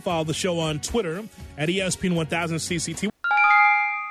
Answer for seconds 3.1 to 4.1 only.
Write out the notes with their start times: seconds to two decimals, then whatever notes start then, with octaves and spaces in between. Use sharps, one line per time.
3.24 F6
3.31 G#5
3.37 D7
3.44 D#6
3.50 C7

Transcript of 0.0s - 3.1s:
Follow the show on Twitter at ESPN 1000 CCT.